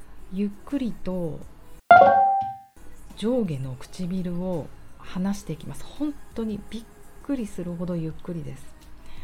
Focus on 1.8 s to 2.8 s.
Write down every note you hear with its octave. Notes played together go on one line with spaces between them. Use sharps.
F5
F#5
C#5
G5